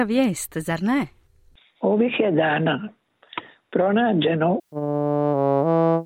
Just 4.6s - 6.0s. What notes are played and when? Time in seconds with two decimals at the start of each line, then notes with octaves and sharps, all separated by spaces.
4.73 D3
5.34 C#3
5.64 E3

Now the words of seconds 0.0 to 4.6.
vijest, zar ne? Ovih je dana pronađeno